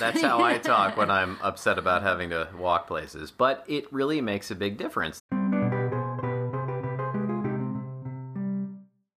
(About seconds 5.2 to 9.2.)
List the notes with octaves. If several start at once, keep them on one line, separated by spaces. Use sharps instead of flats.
G3 C4
B3 D4
B2
G4 B4
B2 G#4 C5
C5
B2 G4 B4
C3 G#4 C5
G4 B4
C3 G4 B4
G#4 C5
G#3 G4 B4
F4 G#4
C3 D#4 G4
C4
C3
C3
G3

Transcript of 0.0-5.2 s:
That's how I talk when I'm upset about having to walk places. But it really makes a big difference.